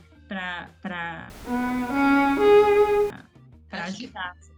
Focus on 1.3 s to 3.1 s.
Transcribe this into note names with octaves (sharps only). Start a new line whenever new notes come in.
B3
C#4
G#4